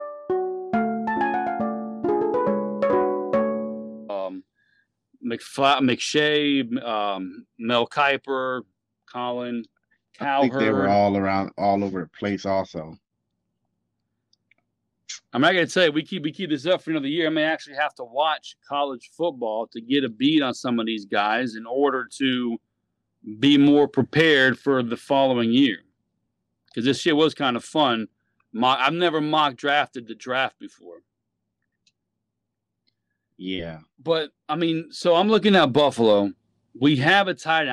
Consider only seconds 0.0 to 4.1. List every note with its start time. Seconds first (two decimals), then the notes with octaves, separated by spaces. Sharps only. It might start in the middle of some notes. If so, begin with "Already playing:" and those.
Already playing: D5
0.30 F#4
0.73 A3 F5
1.07 A5
1.16 C#4 F4 G#5
1.34 F#5
1.47 F5
1.60 A3 D5
2.04 D4 F4 G#4
2.21 A4
2.34 B4
2.47 G#3 C#5
2.82 C#5
2.90 D4 F#4 B4
3.33 A3 C#5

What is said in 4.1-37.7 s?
um, McFly, McShay, um, Mel Kiper, Colin I think they were all around, all over the place. Also, I'm not gonna tell you we keep we keep this up for another year. I may actually have to watch college football to get a beat on some of these guys in order to be more prepared for the following year. Because this shit was kind of fun. Mock, I've never mock drafted the draft before. yeah, But I mean, so I'm looking at Buffalo. We have a tight end.